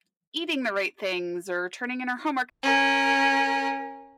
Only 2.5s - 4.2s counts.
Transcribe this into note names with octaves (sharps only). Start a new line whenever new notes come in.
C#4 A#4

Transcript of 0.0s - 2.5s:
eating the right things or turning in her homework.